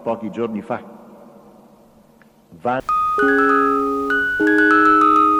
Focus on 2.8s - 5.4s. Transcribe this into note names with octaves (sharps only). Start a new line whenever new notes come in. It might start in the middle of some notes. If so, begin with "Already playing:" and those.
D#6
C#4 G#4 F#6
G#6
E6
D#6
F#6
D#4 G#4
G#6
F#6
E6
E6
D#6
D#6